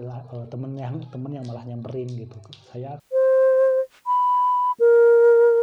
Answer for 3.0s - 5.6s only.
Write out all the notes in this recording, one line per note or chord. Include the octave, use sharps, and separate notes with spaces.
C5
B5
A#4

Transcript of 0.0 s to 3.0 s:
uh, temen yang temen yang malah nyamperin gitu. Saya